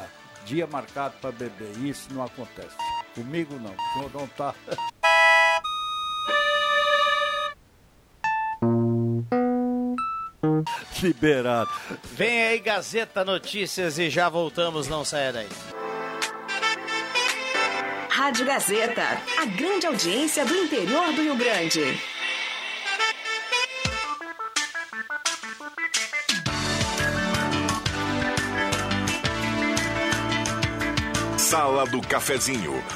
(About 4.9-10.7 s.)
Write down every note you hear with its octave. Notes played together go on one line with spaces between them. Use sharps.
E5 G#5 B5
D#6
D5
A5
A#2
B3
E6
D#3